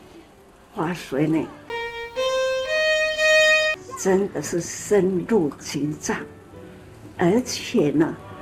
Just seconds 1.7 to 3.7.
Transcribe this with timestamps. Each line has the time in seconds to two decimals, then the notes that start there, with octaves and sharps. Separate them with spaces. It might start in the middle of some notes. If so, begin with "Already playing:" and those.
Already playing: A#4
2.16 C5
2.67 D#5
3.16 D#5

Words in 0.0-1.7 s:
法髓呢，